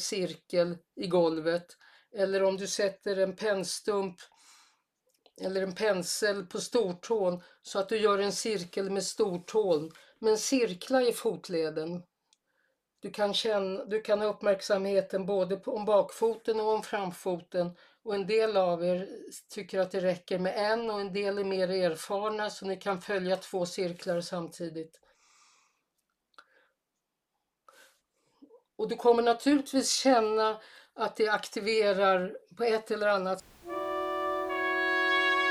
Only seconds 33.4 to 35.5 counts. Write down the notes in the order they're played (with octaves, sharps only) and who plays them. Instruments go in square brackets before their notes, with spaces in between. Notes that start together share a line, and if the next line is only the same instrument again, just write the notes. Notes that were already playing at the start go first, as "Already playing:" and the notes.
[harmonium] F4
[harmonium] E4 F#4 [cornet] D5
[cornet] C#5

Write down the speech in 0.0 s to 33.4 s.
cirkel i golvet. Eller om du sätter en pennstump eller en pensel på stortån så att du gör en cirkel med stortån. Men cirkla i fotleden. Du kan, känna, du kan ha uppmärksamheten både på, om bakfoten och om framfoten och en del av er tycker att det räcker med en och en del är mer erfarna så ni kan följa två cirklar samtidigt. Och du kommer naturligtvis känna att det aktiverar på ett eller annat